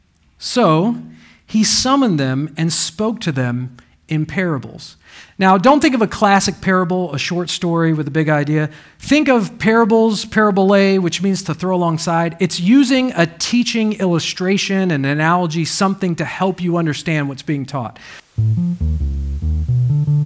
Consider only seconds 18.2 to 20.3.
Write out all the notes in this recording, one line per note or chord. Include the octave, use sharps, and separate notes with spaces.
A2
F3
D#2
C#2
D#2
B2
D3
D3